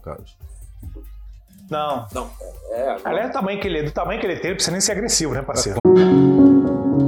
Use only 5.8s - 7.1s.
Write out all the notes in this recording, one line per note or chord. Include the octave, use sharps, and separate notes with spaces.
F#3
C#3
C#4
C#4
C#3